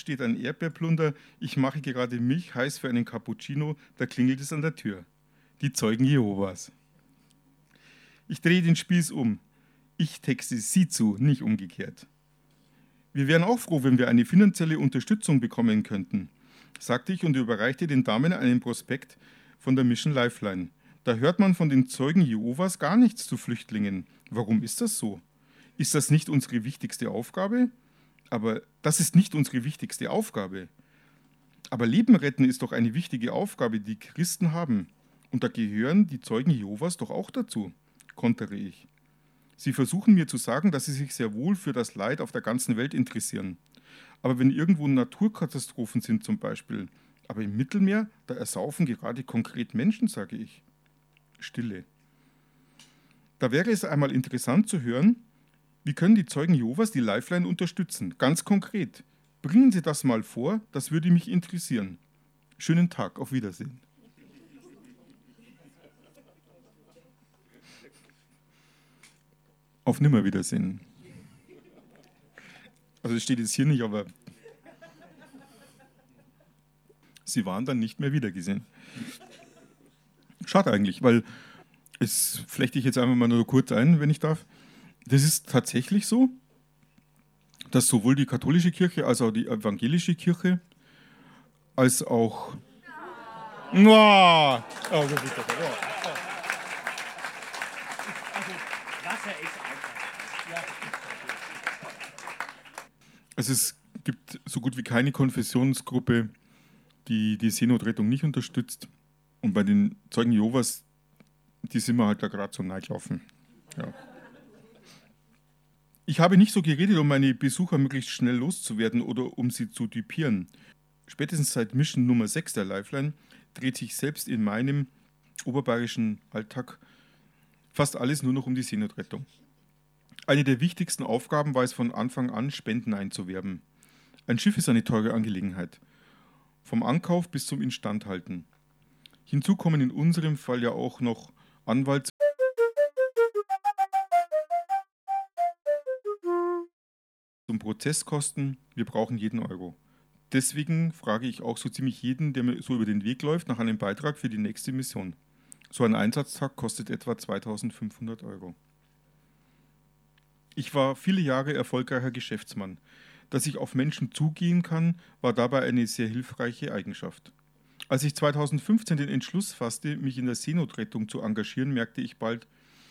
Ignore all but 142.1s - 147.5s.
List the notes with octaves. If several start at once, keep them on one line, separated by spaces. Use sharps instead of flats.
D5
C5
A#4
D5
C5
A#4
G#4
G5
G#5
G5
G5
F5
D#5
F5
G5
G5
F5
D5
C5
G#4
F4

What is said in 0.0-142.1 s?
steht ein Erdbeerplunder. Ich mache gerade Milch heiß für einen Cappuccino. Da klingelt es an der Tür. Die Zeugen Jehovas. Ich drehe den Spieß um. Ich texte sie zu, nicht umgekehrt. Wir wären auch froh, wenn wir eine finanzielle Unterstützung bekommen könnten, sagte ich und überreichte den Damen einen Prospekt von der Mission Lifeline. Da hört man von den Zeugen Jehovas gar nichts zu Flüchtlingen. Warum ist das so? Ist das nicht unsere wichtigste Aufgabe? Aber das ist nicht unsere wichtigste Aufgabe. Aber Leben retten ist doch eine wichtige Aufgabe, die Christen haben. Und da gehören die Zeugen Jehovas doch auch dazu, kontere ich. Sie versuchen mir zu sagen, dass sie sich sehr wohl für das Leid auf der ganzen Welt interessieren. Aber wenn irgendwo Naturkatastrophen sind zum Beispiel, aber im Mittelmeer, da ersaufen gerade konkret Menschen, sage ich. Stille. Da wäre es einmal interessant zu hören, Wie können die Zeugen Jehovas die Lifeline unterstützen? Ganz konkret. Bringen Sie das mal vor, das würde mich interessieren. Schönen Tag, auf Wiedersehen. Auf Nimmerwiedersehen. Also das steht jetzt hier nicht, aber sie waren dann nicht mehr wiedergesehen. Schade eigentlich, weil es flechte ich jetzt einfach mal nur kurz ein, wenn ich darf. Das ist tatsächlich so, dass sowohl die katholische Kirche als auch die evangelische Kirche als auch. Oh, oh, Also es gibt so gut wie keine Konfessionsgruppe, die die Seenotrettung nicht unterstützt. Und bei den Zeugen Jehovas, die sind wir halt da gerade so nachgelaufen. Ja. Ich habe nicht so geredet, um meine Besucher möglichst schnell loszuwerden oder um sie zu typieren. Spätestens seit Mission Nummer 6 der Lifeline dreht sich selbst in meinem oberbayerischen Alltag fast alles nur noch um die Seenotrettung. Eine der wichtigsten Aufgaben war es von Anfang an, Spenden einzuwerben. Ein Schiff ist eine teure Angelegenheit. Vom Ankauf bis zum Instandhalten. Hinzu kommen in unserem Fall ja auch noch Anwalts-